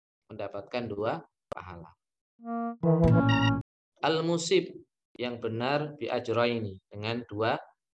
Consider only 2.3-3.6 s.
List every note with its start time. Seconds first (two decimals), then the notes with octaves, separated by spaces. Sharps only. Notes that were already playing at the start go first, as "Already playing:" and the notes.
2.42 A#3
2.83 D#3 E3
3.04 A1 A#2 C#4
3.29 A#5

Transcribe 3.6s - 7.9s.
Al-musib yang benar bi ajraini dengan dua